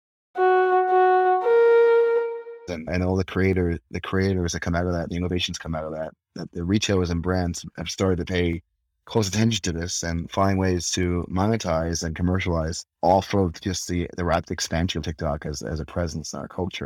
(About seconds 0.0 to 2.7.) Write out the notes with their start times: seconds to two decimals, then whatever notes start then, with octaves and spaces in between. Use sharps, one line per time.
0.38 F#4
0.91 F#4
1.44 A#4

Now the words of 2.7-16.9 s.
and, and all the creators the creators that come out of that, the innovations come out of that. That the retailers and brands have started to pay close attention to this and find ways to monetize and commercialize off of just the, the rapid expansion of TikTok as, as a presence in our culture.